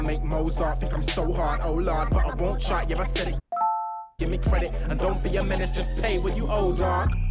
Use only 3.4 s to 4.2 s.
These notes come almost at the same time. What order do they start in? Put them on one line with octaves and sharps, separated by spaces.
F5 E6 A5